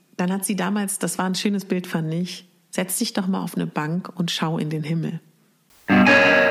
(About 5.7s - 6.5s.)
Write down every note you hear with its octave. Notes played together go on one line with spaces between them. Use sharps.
G2 B2
A#4 C#5 D#5 G#5